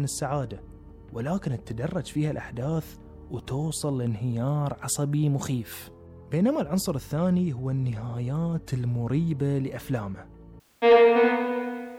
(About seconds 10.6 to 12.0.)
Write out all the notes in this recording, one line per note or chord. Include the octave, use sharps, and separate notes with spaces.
A#3
B3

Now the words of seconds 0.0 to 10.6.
من السعادة ولكن تتدرج فيها الأحداث وتوصل لانهيار عصبي مخيف. بينما العنصر الثاني هو النهايات المريبة لأفلامه.